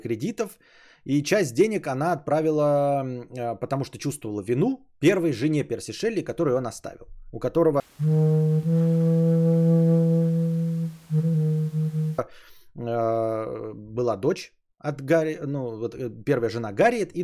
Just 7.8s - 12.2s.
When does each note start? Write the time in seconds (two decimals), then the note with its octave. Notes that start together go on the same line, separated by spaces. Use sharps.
7.99 D3
8.03 D#3
8.64 E3
11.10 D#3
11.22 E3
11.34 D#3
11.71 D#3
11.91 D#3